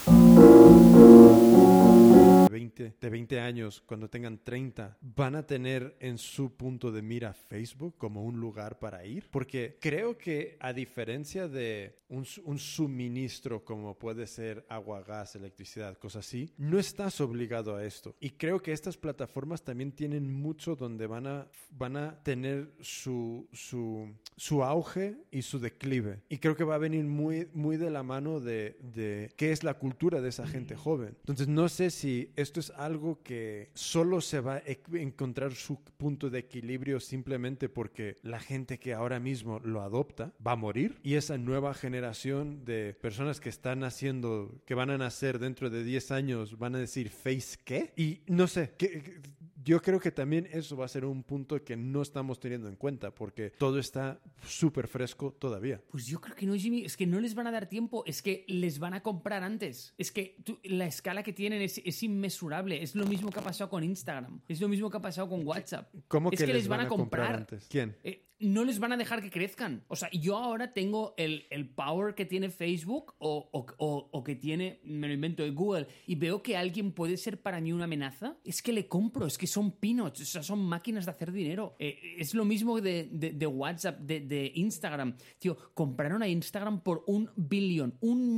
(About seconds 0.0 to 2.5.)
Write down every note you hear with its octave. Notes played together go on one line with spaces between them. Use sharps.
A#1
A#2 A#3 C#4 E4
A#1
A#2 A#3 C#4 E4
A#2
F#3 C#4
A#2
F#3 C#4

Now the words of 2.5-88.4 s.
20, de 20 años, cuando tengan 30, van a tener en su punto de mira Facebook como un lugar para ir? Porque creo que a diferencia de un, un suministro como puede ser agua, gas, electricidad, cosas así, no estás obligado a esto. Y creo que estas plataformas también tienen mucho donde van a, van a tener su, su, su auge y su declive. Y creo que va a venir muy, muy de la mano de, de qué es la cultura de esa gente joven. Entonces no sé si esto es algo que solo se va a encontrar su punto de equilibrio simplemente porque la gente que ahora mismo lo adopta va a morir y esa nueva generación de personas que están haciendo, que van a nacer dentro de 10 años, van a decir face qué. Y no sé, que, yo creo que también eso va a ser un punto que no estamos teniendo en cuenta porque todo está súper fresco todavía. Pues yo creo que no, Jimmy. Es que no les van a dar tiempo. Es que les van a comprar antes. Es que la escala que tienen es, es, inmesurable. Es lo mismo que ha pasado con Instagram. Es lo mismo que ha pasado con WhatsApp. ¿Cómo es que, les, van, a comprar, antes? ¿Quién? Eh, no les van a dejar que crezcan. O sea, yo ahora tengo el, el power que tiene Facebook o, o, o, que tiene, me lo invento, de Google, y veo que alguien puede ser para mí una amenaza, es que le compro, es que son peanuts, o sea, son máquinas de hacer dinero. Eh, es lo mismo de, de, de WhatsApp, de, de, Instagram. Tío, compraron a Instagram por un billón, un